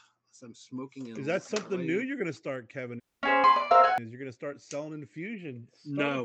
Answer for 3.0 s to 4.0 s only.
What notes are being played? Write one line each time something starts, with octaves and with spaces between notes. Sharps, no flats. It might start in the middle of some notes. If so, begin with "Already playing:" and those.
C#4 G#4 C5
G#5 B5 C6 D6
D5
C4 A#4 F5 E6
F#5 G#5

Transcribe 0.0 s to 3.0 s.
as I'm smoking, Is that something new you're going to start, Kevin?